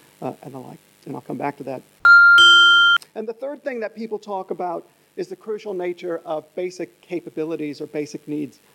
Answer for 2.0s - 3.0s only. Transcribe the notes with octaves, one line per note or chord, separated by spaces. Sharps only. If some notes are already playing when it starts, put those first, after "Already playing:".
F6
G7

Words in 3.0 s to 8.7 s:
And the third thing that people talk about is the crucial nature of basic capabilities or basic needs